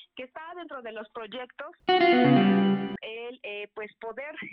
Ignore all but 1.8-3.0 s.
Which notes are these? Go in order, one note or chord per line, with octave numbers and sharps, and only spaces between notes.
F#4
F4
B3
C#3
G3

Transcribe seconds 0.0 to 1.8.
que está dentro de los proyectos